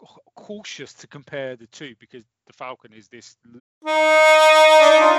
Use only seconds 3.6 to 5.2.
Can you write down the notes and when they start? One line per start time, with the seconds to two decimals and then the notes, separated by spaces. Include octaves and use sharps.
3.85 D#4
4.80 D4
4.90 D#4
5.01 F4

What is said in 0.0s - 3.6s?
cautious to compare the two because the Falcon is this,